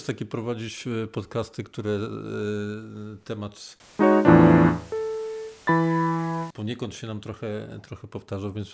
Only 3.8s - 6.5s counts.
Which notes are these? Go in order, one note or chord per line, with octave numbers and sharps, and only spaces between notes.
G#3 D#4 F#4 C#5
E2 A2 E3 F3 D4
A4
E3 B5 A6